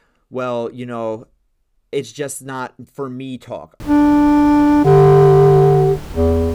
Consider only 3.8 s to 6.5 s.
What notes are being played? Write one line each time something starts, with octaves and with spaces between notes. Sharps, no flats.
D4
D3 G4
E2